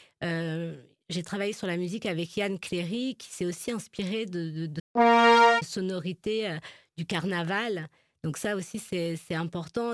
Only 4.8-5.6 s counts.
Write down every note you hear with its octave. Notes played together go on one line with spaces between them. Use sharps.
A#3 A#4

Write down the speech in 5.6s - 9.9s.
sonorités euh, du carnaval. Donc ça aussi, c'est important.